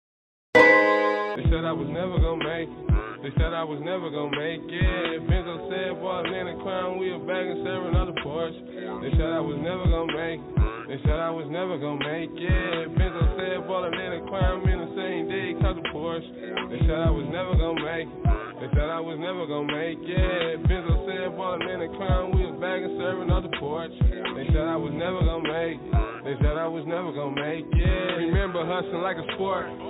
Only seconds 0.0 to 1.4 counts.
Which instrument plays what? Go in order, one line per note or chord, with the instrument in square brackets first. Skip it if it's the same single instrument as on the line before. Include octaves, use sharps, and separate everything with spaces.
[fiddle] G#3 [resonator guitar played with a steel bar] D#4 C5 [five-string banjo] B4 [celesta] B6